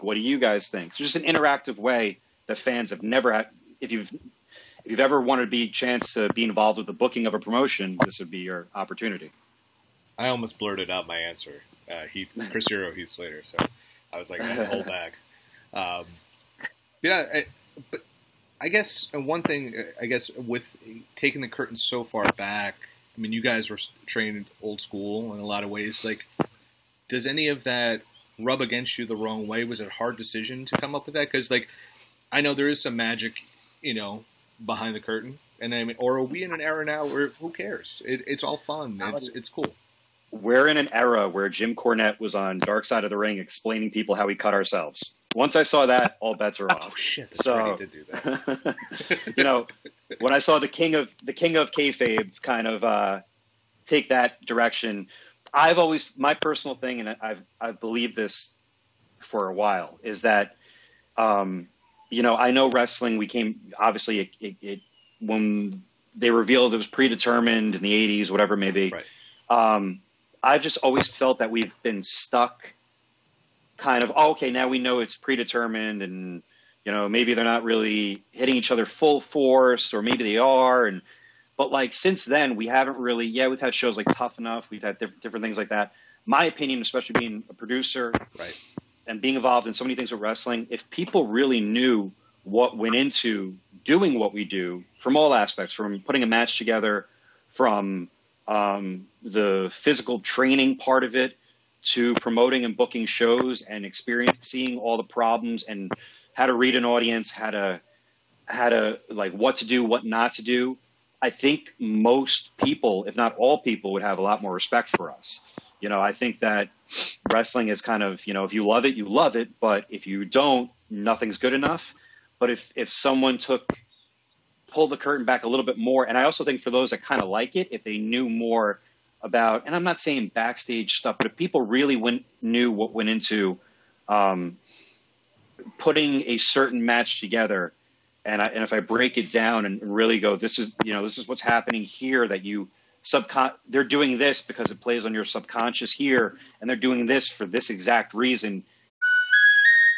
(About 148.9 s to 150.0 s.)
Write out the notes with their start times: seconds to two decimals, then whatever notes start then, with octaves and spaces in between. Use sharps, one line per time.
149.02 F#6
149.33 G#6
149.65 A#6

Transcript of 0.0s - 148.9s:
What do you guys think? So just an interactive way that fans have never had. If you've if you've ever wanted to be chance to be involved with the booking of a promotion this would be your opportunity I almost blurted out my answer. Uh, Heath, Chris Hero, Heath Slater. So I was like, hold back. Um, yeah, I, but I guess one thing, I guess with taking the curtain so far back, I mean, you guys were trained old school in a lot of ways. Like, does any of that rub against you the wrong way? Was it a hard decision to come up with that? Because, like, I know there is some magic, you know, behind the curtain. And I mean, or are we in an era now where who cares? It, it's all fun. It's it's cool we're in an era where Jim Cornette was on Dark Side of the Ring explaining people how we cut ourselves. Once I saw that, all bets are off. Oh shit! so, did do that. you know, when I saw the king of the king of kayfabe kind of uh, take that direction, I've always my personal thing, and I've I've believed this for a while, is that um, you know I know wrestling. We came obviously it, it, it, when they revealed it was predetermined in the '80s, whatever it may be. Right. Um, I've just always felt that we've been stuck kind of, oh, okay, now we know it's predetermined and, you know, maybe they're not really hitting each other full force or maybe they are. And, but like since then, we haven't really, yeah, we've had shows like Tough Enough, we've had different things like that. My opinion, especially being a producer right. and being involved in so many things with wrestling, if people really knew what went into doing what we do from all aspects, from putting a match together, from um, the physical training part of it to promoting and booking shows and experiencing all the problems and how to read an audience, how to how to like what to do, what not to do. I think most people, if not all people, would have a lot more respect for us. You know, I think that wrestling is kind of, you know, if you love it, you love it, but if you don't, nothing's good enough. But if if someone took pull the curtain back a little bit more. And I also think for those that kind of like it, if they knew more about, and I'm not saying backstage stuff, but if people really went, knew what went into um, putting a certain match together, and, I, and if I break it down and really go, this is you know this is what's happening here that you subcon they're doing this because it plays on your subconscious here, and they're doing this for this exact reason.